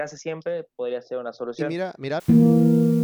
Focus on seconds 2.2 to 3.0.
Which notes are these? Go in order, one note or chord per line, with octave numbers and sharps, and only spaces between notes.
E3 A#3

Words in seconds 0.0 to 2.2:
hace siempre podría ser una solución. mira, mira